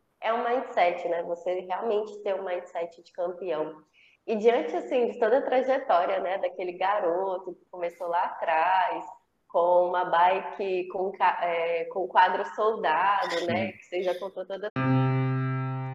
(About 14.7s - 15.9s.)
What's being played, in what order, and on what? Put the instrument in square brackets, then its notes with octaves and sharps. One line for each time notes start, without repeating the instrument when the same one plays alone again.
[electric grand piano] C3